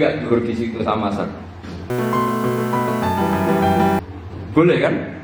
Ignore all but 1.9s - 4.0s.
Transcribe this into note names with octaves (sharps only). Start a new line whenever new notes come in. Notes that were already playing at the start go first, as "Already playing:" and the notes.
Already playing: B2
A3
B2 C6
A3
B2
A3
B2 B5
A3
F#2 A5
E3 G3
F#2
E3 G3
F#2 G5
E3 G3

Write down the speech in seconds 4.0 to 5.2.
Boleh kan?